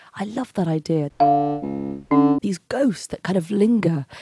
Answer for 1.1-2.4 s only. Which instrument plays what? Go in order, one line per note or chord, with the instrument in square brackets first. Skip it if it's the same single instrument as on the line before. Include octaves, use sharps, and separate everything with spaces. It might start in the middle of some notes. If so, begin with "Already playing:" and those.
[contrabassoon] D3 [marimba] F5
[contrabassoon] C#2
[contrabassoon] D3 [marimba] C#4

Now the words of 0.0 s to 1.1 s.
I love that idea.